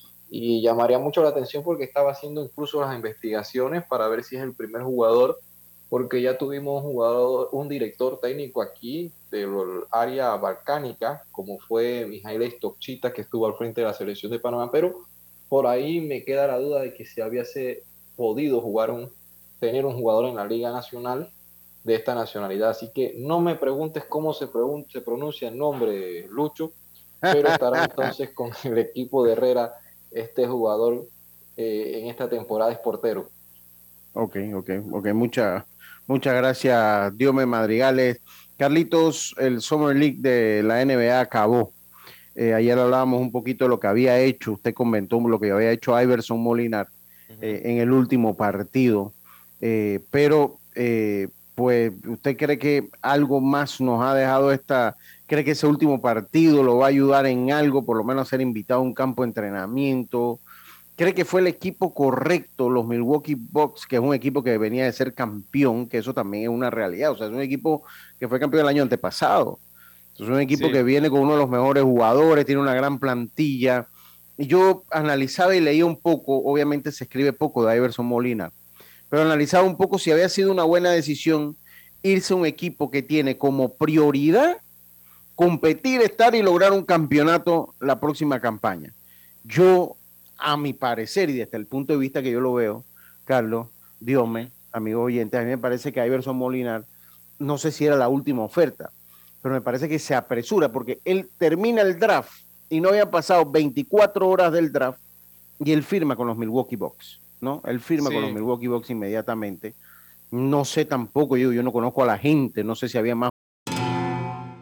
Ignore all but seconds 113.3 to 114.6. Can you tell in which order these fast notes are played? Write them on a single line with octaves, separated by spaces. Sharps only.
F2 F3 B2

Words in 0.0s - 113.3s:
Y llamaría mucho la atención porque estaba haciendo incluso las investigaciones para ver si es el primer jugador, porque ya tuvimos un jugador, un director técnico aquí del área balcánica, como fue Mijail Stokchita, que estuvo al frente de la selección de Panamá, pero por ahí me queda la duda de que si hubiese podido jugar un, tener un jugador en la Liga Nacional de esta nacionalidad. Así que no me preguntes cómo se, se pronuncia el nombre, Lucho, pero estará entonces con el equipo de Herrera este jugador eh, en esta temporada es portero. Ok, ok, ok, muchas muchas gracias, Diome Madrigales. Carlitos, el Summer League de la NBA acabó. Eh, ayer hablábamos un poquito de lo que había hecho, usted comentó lo que había hecho Iverson Molinar eh, en el último partido, pero pues usted cree que algo más nos ha dejado esta, cree que ese último partido lo va a ayudar en algo, por lo menos a ser invitado a un campo de entrenamiento, cree que fue el equipo correcto, los Milwaukee Bucks, que es un equipo que venía de ser campeón, que eso también es una realidad, o sea, es un equipo que fue campeón el año antepasado, es un equipo que viene con uno de los mejores jugadores, tiene una gran plantilla, y yo analizaba y leía un poco, obviamente se escribe poco de Iverson Molina, pero analizaba un poco si había sido una buena decisión irse a un equipo que tiene como prioridad competir, estar y lograr un campeonato la próxima campaña. Yo, a mi parecer, y desde el punto de vista que yo lo veo, Carlos, Diome, amigo oyente, a mí me parece que Iverson Molinar, no sé si era la última oferta, pero me parece que se apresura porque él termina el draft y no había pasado 24 horas del draft y él firma con los Milwaukee Bucks. ¿No? Él firma con los Milwaukee Bucks inmediatamente. No sé tampoco, yo, yo no conozco a la gente, no sé si había más